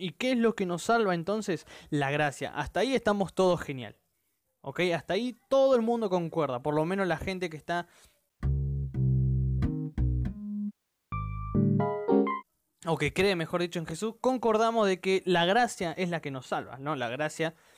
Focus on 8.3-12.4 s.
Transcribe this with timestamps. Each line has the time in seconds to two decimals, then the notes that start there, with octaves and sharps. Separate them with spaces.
8.43 C#2
8.94 C2
9.62 D#3 C4
9.98 B1
10.25 G#3
11.12 G#1 D6
11.55 A2 D3 G3
11.80 G#4 D#5 F5 B5
12.08 G#3 C#4 F#4 G4 A#4
12.27 B5 C6